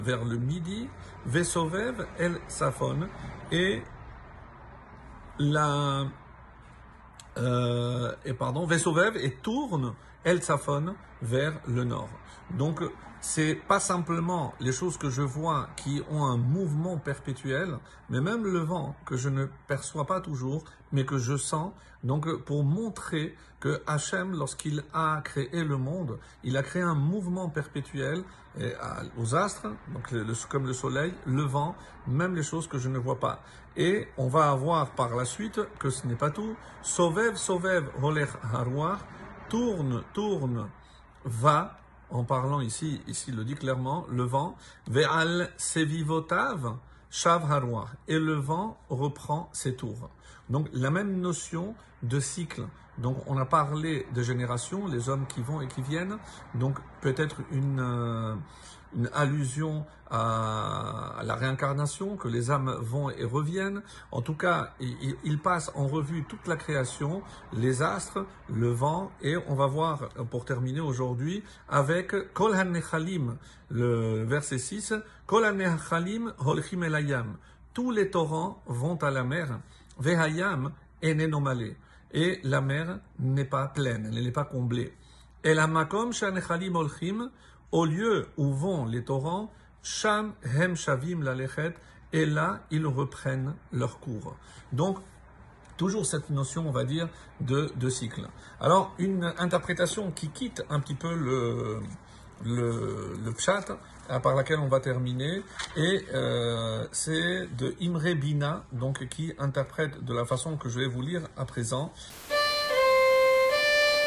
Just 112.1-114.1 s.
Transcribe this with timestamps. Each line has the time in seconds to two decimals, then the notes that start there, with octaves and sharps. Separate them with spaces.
112.31 D5
112.72 C5
113.51 D5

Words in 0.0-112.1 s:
vers le midi, Vesovev el Safon, et la euh, et pardon, Vesovev et tourne El Safon vers le nord. Donc c'est pas simplement les choses que je vois qui ont un mouvement perpétuel, mais même le vent que je ne perçois pas toujours, mais que je sens. Donc, pour montrer que Hachem, lorsqu'il a créé le monde, il a créé un mouvement perpétuel aux astres, donc comme le soleil, le vent, même les choses que je ne vois pas. Et on va avoir par la suite que ce n'est pas tout. Sovev, Sovev, Holer Harouar, tourne, tourne, va en parlant ici, ici le dit clairement, le vent, ve'al sevivotav, shav et le vent reprend ses tours. Donc la même notion de cycle. Donc on a parlé de génération, les hommes qui vont et qui viennent. Donc peut-être une, euh, une allusion à, la réincarnation, que les âmes vont et reviennent. En tout cas, il, il, passe en revue toute la création, les astres, le vent, et on va voir, pour terminer aujourd'hui, avec Kol HaNechalim, le verset 6, Kol HaNechalim holchim elayam. Tous les torrents vont à la mer. Vehayam enenomale. Et la mer n'est pas pleine, elle n'est pas comblée. Et la makom olchim, au lieu où vont les torrents, sham hem shavim lalechet, et là ils reprennent leur cours. Donc toujours cette notion, on va dire, de, de cycle. Alors une interprétation qui quitte un petit peu le le, le pshat par laquelle on va terminer et euh, c'est de Imre Bina donc qui interprète de la façon que je vais vous lire à présent